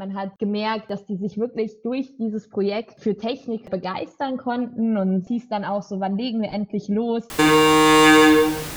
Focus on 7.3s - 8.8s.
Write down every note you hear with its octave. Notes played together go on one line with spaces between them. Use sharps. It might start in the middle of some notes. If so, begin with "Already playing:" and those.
D#3